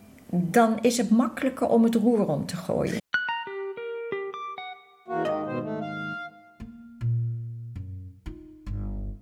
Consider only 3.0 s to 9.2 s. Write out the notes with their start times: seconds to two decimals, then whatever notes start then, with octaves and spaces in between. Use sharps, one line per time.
3.14 F#6
3.29 A#5
3.47 G4
3.77 A#4
4.12 G4
4.34 D6
4.58 F#5
5.08 E2 A#3 F#4
5.25 D#2 G#2 D#3 D#5
5.47 B2 C5
5.63 A3
5.81 F5
6.60 A#3
7.01 A#2
7.76 F#2
8.26 D#4 F4
8.66 G1 C#2